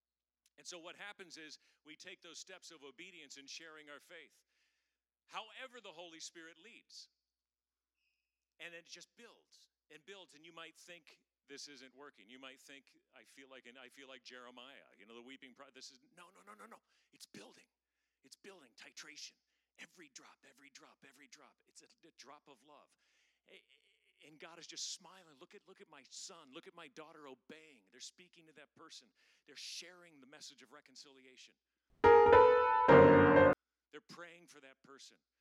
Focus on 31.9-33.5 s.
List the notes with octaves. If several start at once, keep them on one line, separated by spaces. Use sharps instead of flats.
G#4 A#4
A#4
A4 B4
G1 F#2 D3 A#4 C5
C5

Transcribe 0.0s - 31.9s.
And so what happens is we take those steps of obedience and sharing our faith. However, the Holy Spirit leads. And it just builds and builds. And you might think this isn't working. You might think, I feel like, and I feel like Jeremiah, you know, the weeping prophet. This is no, no, no, no, no. It's building. It's building, titration. Every drop, every drop, every drop. It's a, a drop of love and God is just smiling. Look at look at my son. Look at my daughter obeying. They're speaking to that person. They're sharing the message of reconciliation.